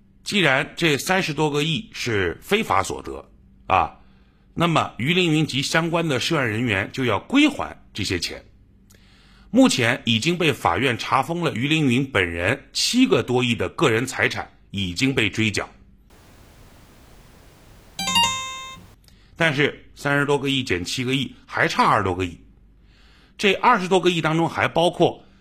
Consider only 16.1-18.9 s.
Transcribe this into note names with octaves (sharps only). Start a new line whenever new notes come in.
G5
C5
A#5
C5